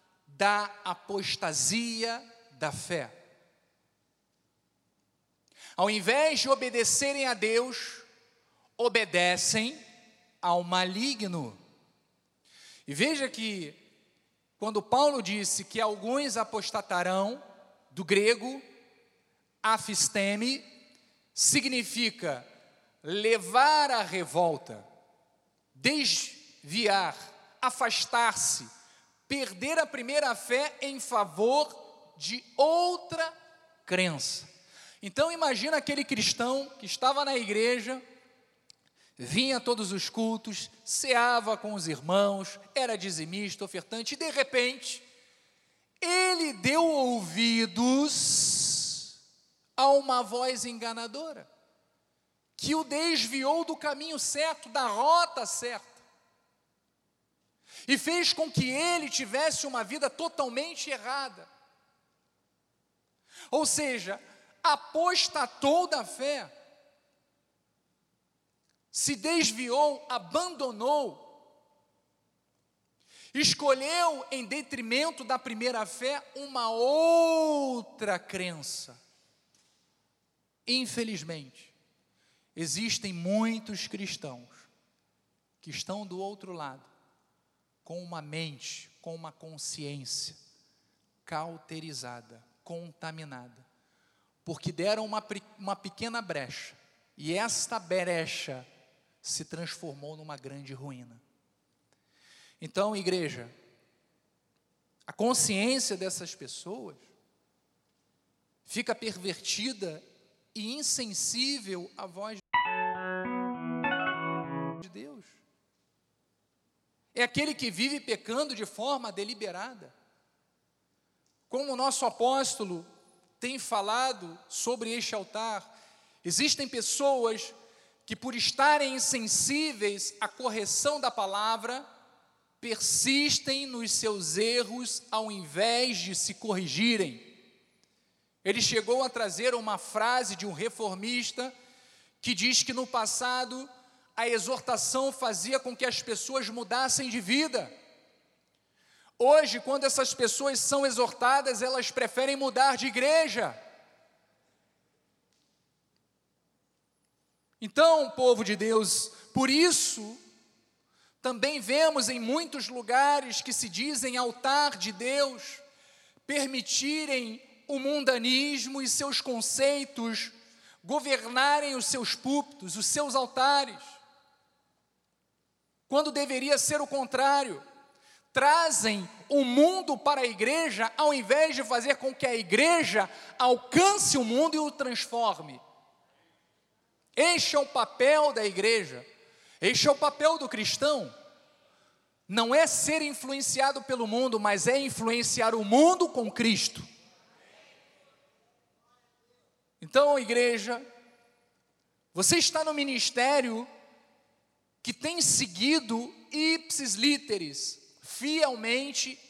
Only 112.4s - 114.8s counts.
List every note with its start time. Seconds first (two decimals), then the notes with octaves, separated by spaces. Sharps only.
112.54 B5
112.65 F#3 A4 A5
112.95 F#3
113.25 B3
113.54 E3
113.84 C#4 A5
113.91 F#5
113.99 E5
114.06 F#4 F#5
114.14 E3
114.44 C#3